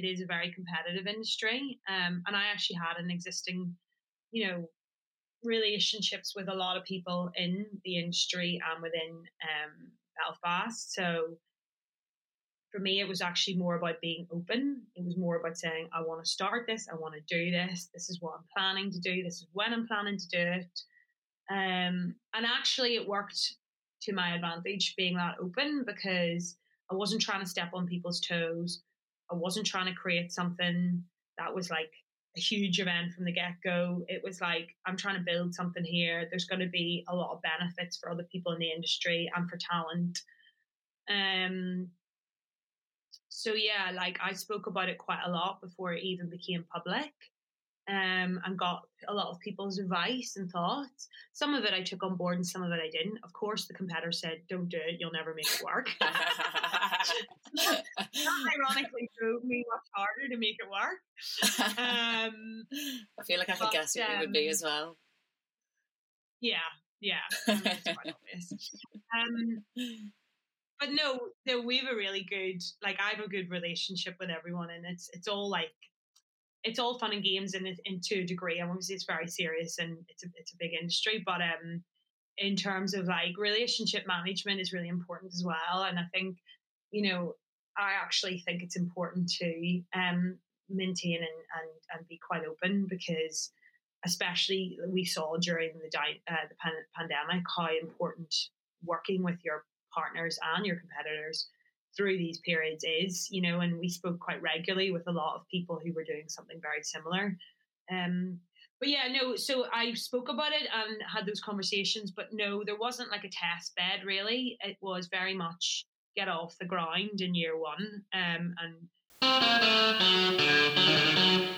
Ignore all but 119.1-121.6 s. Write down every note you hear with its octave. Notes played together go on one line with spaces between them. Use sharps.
C4
A#3
A3
F#3
D3
F#3
D#3
D3
D#3
F#3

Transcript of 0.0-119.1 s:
is a very competitive industry um, and i actually had an existing you know relationships with a lot of people in the industry and within um, belfast. So for me it was actually more about being open. It was more about saying i want to start this i want to do this this is what i'm planning to do this is when i'm planning to do it. Um, and actually it worked to my advantage being that open because I wasn't trying to step on people's toes. I wasn't trying to create something that was like a huge event from the get go. It was like, I'm trying to build something here. There's going to be a lot of benefits for other people in the industry and for talent. Um, so yeah, like I spoke about it quite a lot before it even became public um, and got a lot of people's advice and thoughts. Some of it I took on board and some of it I didn't. Of course, the competitor said, Don't do it, you'll never make it work. that ironically drove me much harder to make it work. Um, I feel like I could guess who um, would be as well. Yeah, yeah. um, but no, no, we have a really good, like, I have a good relationship with everyone, and it's it's all like it's all fun and games in in to a degree. And obviously, it's very serious and it's a it's a big industry. But um, in terms of like relationship management is really important as well. And I think, you know, I actually think it's important to um maintain and and, and be quite open because especially we saw during the di- uh, the pan- pandemic how important working with your partners and your competitors through these periods is, you know, and we spoke quite regularly with a lot of people who were doing something very similar. Um, but yeah, no, so I spoke about it and had those conversations, but no, there wasn't like a test bed really. It was very much get off the ground in year one. Um, and